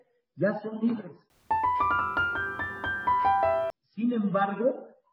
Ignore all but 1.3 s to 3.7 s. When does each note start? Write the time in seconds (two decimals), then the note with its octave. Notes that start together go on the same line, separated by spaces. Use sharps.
1.51 A5
1.63 B5
1.80 D6
1.91 F6
1.99 E6
2.17 F6
2.35 G6
2.59 A6
2.84 G6
3.07 B5
3.25 G5
3.43 E5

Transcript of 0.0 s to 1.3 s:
Ya son libres.